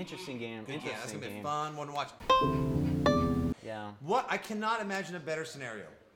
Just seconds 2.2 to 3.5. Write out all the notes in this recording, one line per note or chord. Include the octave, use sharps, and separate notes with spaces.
C5
D2 C3 E3 A3 E4
F2 D3 F3
E2 C3 G#3 B3 D5